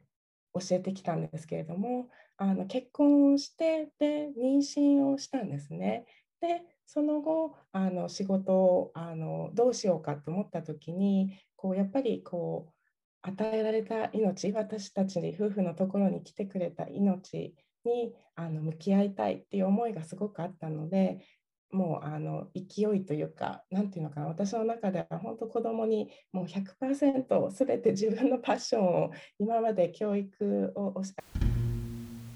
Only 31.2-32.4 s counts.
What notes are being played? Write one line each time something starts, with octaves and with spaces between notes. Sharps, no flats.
C#3
C3
A#2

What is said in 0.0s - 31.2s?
教えてきたんですけれどもあの結婚をしてで妊娠をしたんですね。でその後あの仕事をあのどうしようかと思った時にこうやっぱりこう与えられた命私たちに夫婦のところに来てくれた命にあの向き合いたいっていう思いがすごくあったので もうあの勢いというか何て言うのかな私の中では本当子どもにもう100%全て自分のパッションを今まで教育を